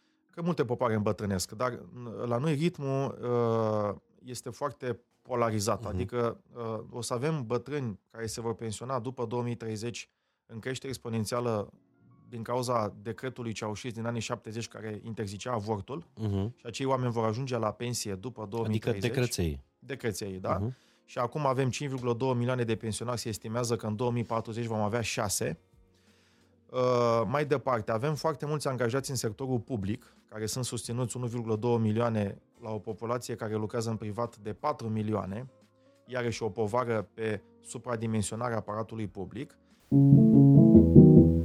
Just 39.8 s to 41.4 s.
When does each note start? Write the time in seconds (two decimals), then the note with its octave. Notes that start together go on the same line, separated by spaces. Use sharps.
39.92 C#3
40.12 E3
40.17 A3
40.33 C#3
40.54 E3 A3
40.74 E2
40.95 D#3 F#3 B3
41.16 E2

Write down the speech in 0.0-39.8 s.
că multe popoare îmbătrânesc, dar la noi ritmul uh, este foarte polarizat, uh-huh. adică uh, o să avem bătrâni care se vor pensiona după 2030 în creștere exponențială din cauza decretului Ceaușescu din anii 70 care interzicea avortul uh-huh. și acei oameni vor ajunge la pensie după 2030. Adică decreței. Decreței, da. Uh-huh. Și acum avem 5,2 milioane de pensionari, se estimează că în 2040 vom avea 6. Uh, mai departe, avem foarte mulți angajați în sectorul public, care sunt susținuți 1,2 milioane la o populație care lucrează în privat de 4 milioane, iarăși o povară pe supradimensionarea aparatului public.